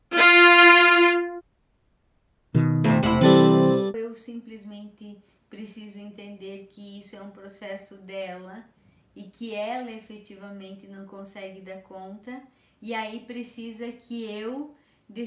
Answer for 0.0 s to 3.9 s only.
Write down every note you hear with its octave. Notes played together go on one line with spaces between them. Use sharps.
F4
B2 D#3
F2 C3 A3
E1 C3 A3 E4 F#5
E3 G3 C4 A4 B4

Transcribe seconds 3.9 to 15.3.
eu simplesmente preciso entender que isso é um processo dela e que ela efetivamente não consegue dar conta e aí precisa que eu de